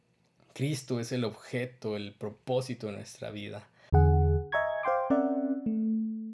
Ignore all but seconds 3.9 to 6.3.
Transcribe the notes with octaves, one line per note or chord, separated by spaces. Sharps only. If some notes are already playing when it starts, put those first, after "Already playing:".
E2 D3 G#4 F#5
D#5 E5 G#5 A#5 C#6 G#6
C5 F5 G5 C6 D6
C4 C#4 A#4 D5 E5 F#5
A3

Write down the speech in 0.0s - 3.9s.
Cristo es el objeto, el propósito de nuestra vida.